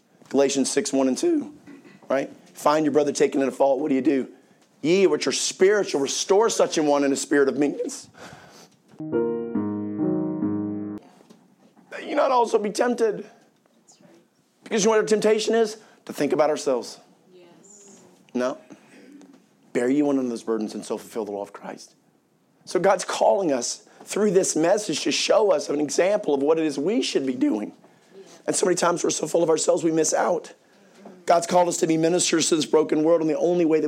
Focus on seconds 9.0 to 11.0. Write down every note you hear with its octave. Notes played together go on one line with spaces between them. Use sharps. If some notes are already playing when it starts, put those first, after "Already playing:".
Already playing: D#3
A#3 F4 A#4
G#2
D#3 F#3
G#2